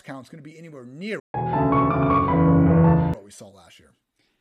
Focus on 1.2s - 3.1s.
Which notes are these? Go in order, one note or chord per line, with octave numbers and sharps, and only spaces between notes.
E1 G#5
D2 C#3 A5
E1 C#6
D2 C#3 D6
D6
F#1 C#6
E2 C#3 E3 B5
F#1
E2 C#3 E3
C#2 A5